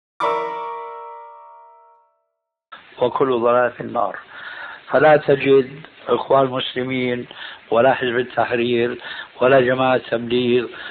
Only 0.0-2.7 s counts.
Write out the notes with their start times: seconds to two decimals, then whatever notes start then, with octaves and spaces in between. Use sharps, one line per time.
0.20 A#4 D5 E5 B5 C#6 D6